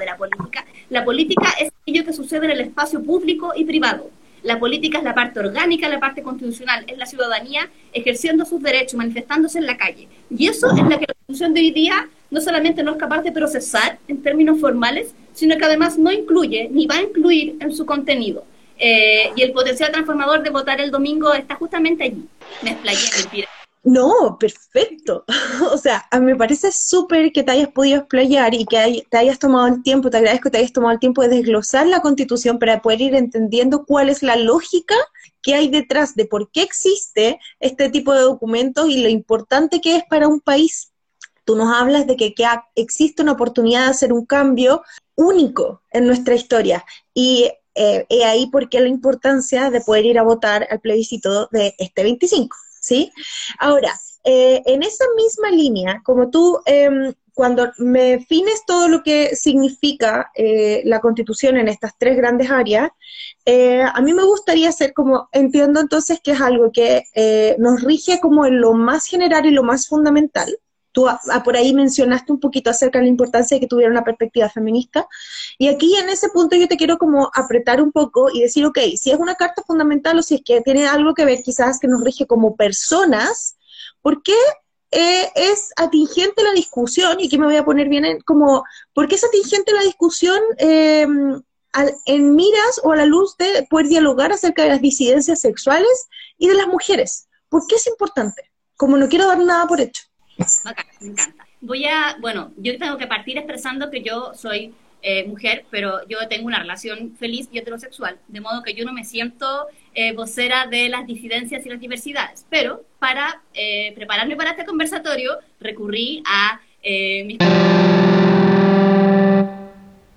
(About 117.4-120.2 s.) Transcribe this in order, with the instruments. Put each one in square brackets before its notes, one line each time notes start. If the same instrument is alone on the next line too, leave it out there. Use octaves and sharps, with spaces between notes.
[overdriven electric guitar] F3 G3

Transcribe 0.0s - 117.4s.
la política, la política es aquello que sucede en el espacio público y privado. La política es la parte orgánica, la parte constitucional, es la ciudadanía ejerciendo sus derechos, manifestándose en la calle. Y eso es la que la Constitución de hoy día no solamente no es capaz de procesar en términos formales, sino que además no incluye ni va a incluir en su contenido. Eh, y el potencial transformador de votar el domingo está justamente allí. Me explayé, mentira. No, perfecto. o sea, a mí me parece súper que te hayas podido explayar y que te hayas tomado el tiempo, te agradezco que te hayas tomado el tiempo de desglosar la constitución para poder ir entendiendo cuál es la lógica que hay detrás de por qué existe este tipo de documentos y lo importante que es para un país. Tú nos hablas de que, existe una oportunidad de hacer un cambio único en nuestra historia y eh, ahí por qué la importancia de poder ir a votar al plebiscito de este 25. ¿Sí? Ahora, eh, en esa misma línea, como tú, em, cuando me defines todo lo que significa eh, la constitución en estas tres grandes áreas, eh, a mí me gustaría hacer como, entiendo entonces que es algo que nos rige como en lo más general y lo más fundamental, Tú por ahí mencionaste un poquito acerca de la importancia de que tuviera una perspectiva feminista. Y aquí en ese punto yo te quiero como apretar un poco y decir, ok, si es una carta fundamental o si es que tiene algo que ver quizás que nos rige como personas, ¿por qué eh, es atingente la discusión? Y aquí me voy a poner bien en, como, ¿por qué es atingente la discusión? Em, en miras o a la luz de poder dialogar acerca de las disidencias sexuales y de las mujeres. ¿Por qué es importante? Como no quiero dar nada por hecho me encanta. Voy a, bueno, yo tengo que partir expresando que yo soy eh, mujer, pero yo tengo una relación feliz y heterosexual, de modo que yo no me siento eh, vocera de las disidencias y las diversidades. Pero para eh, prepararme para este conversatorio, recurrí a mis